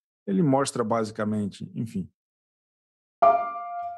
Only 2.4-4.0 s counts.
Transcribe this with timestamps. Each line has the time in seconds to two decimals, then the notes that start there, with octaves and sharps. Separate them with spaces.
3.22 F5 D6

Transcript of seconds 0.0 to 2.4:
Ele mostra basicamente, enfim,